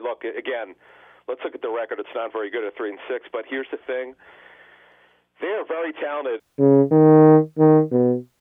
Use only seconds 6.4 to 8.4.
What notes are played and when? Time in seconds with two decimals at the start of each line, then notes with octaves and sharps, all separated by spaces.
6.59 C#3
6.91 D#3
7.58 D#3
7.91 B2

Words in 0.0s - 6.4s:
Look, again, let's look at the record. It's not very good at three and six, but here's the thing: they are very talented.